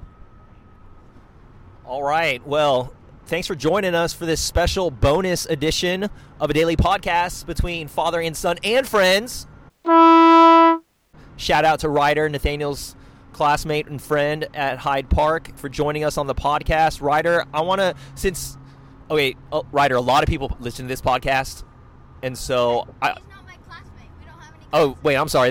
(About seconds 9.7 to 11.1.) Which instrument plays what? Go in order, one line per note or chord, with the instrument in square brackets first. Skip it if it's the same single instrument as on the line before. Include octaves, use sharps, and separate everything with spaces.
[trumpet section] E4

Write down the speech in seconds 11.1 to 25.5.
Shout out to Ryder, Nathaniel's classmate and friend at Hyde Park, for joining us on the podcast. Ryder, I want to, since, oh, wait, oh, Ryder, a lot of people listen to this podcast. And so, I, Oh, wait, I'm sorry.